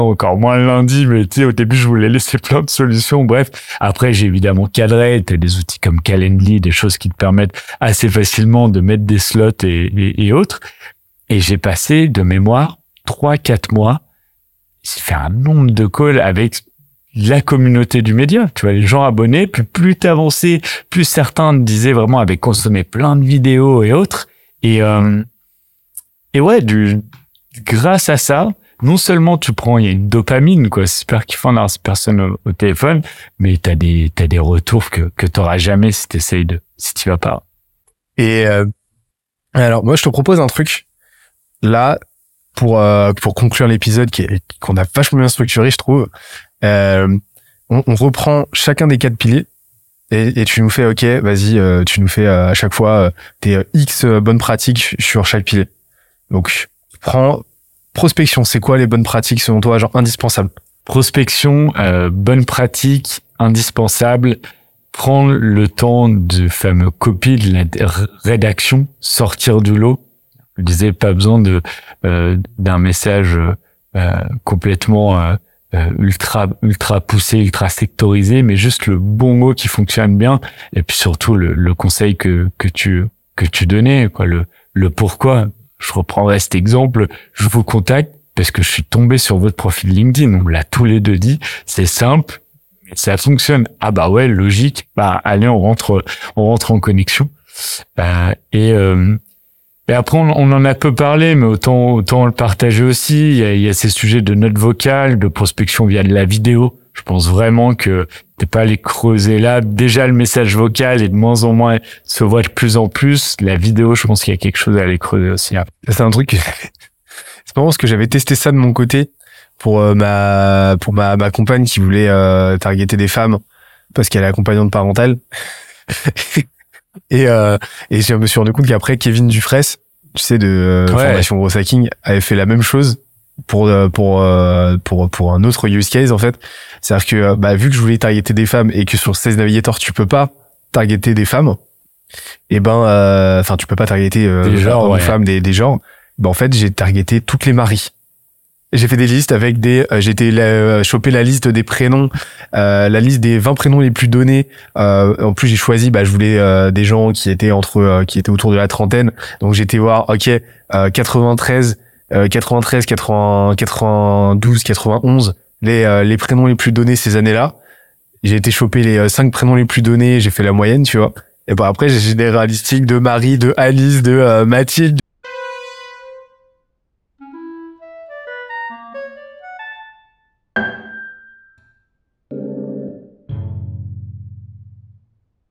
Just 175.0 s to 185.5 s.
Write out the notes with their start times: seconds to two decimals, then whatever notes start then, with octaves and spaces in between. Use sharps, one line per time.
175.24 B4 C5
177.20 C#4
177.33 E4
177.80 E5
178.09 D5
178.27 B4
178.49 A#5
178.69 A#3
178.94 C#5
179.16 D5
179.42 F#5
179.59 A5
180.56 G6
182.31 C#3 G3 G#3 A#3 C4 D4
183.29 F#2 A2 C#3